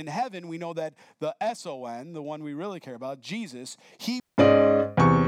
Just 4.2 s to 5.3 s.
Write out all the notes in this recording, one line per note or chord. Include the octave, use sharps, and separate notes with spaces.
G#2 G#3 C#4 D5 D#5
E2 C3 C#6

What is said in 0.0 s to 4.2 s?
In heaven, we know that the S-O-N, the one we really care about, Jesus, he